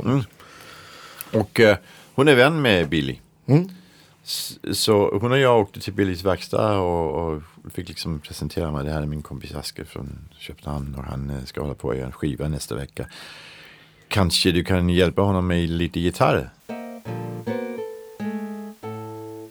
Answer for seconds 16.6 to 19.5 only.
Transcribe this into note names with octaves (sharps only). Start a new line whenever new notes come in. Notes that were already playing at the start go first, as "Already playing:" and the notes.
A#3 C5 D#5 E5 F#5
A#2 D3 F3 G3
A#3 B3 E4 F#4 C5
A4
G#3 A3
A2 A4 F#5 A5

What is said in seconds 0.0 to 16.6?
Mm. Och eh, hon är vän med Billy. Mm. Så hon och jag åkte till Billys verkstad och, och fick liksom presentera mig. Det här är min kompis Asker från Köpenhamn och han eh, ska hålla på att göra en skiva nästa vecka. Kanske du kan hjälpa honom med lite gitarr?